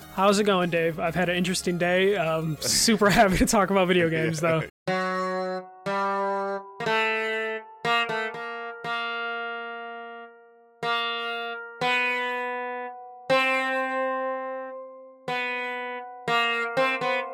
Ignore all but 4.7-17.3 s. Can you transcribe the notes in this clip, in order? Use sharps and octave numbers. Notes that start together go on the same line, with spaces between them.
F#3
G3
A#3
A3
A#3
A3
A#3
A#3
A#3
B3
C4
B3
A#3
C4
B3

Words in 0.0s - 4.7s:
How's it going, Dave? I've had an interesting day. Um, super happy to talk about video games, though.